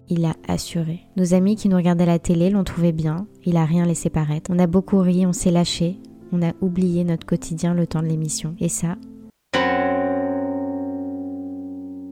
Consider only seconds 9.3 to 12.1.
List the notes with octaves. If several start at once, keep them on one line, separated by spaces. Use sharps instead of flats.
F#2 F#3 C4 F#5 B5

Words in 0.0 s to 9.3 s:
Il a assuré. Nos amis qui nous regardaient la télé l'ont trouvé bien. Il a rien laissé paraître. On a beaucoup ri, on s'est lâché. On a oublié notre quotidien le temps de l'émission. Et ça,